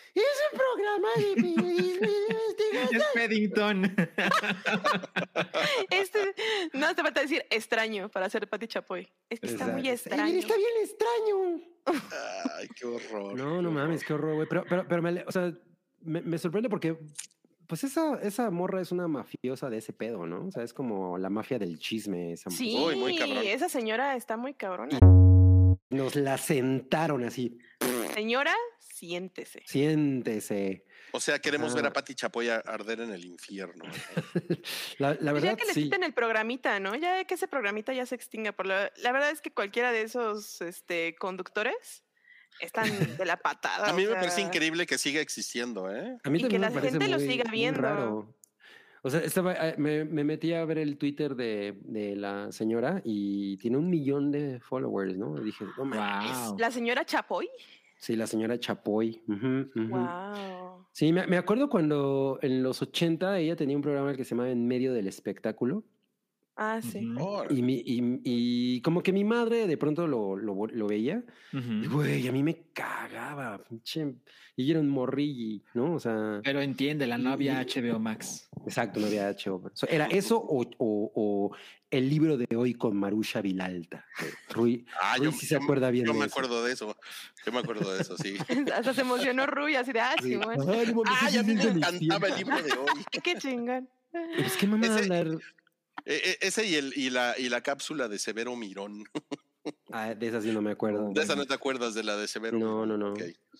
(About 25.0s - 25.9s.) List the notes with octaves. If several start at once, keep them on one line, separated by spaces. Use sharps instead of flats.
F#2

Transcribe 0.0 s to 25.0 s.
Es un programa de. Es Paddington. Este, no te falta decir extraño para hacer Pati Chapoy. Es que está muy extraño. bien, está bien extraño. Ay, qué horror. No, no mames, qué horror, güey. Pero, pero, pero me, o sea, me, me sorprende porque Pues esa, esa morra es una mafiosa de ese pedo, ¿no? O sea, es como la mafia del chisme. Esa Sí, Uy, muy cabrón. esa señora está muy Y cabrona.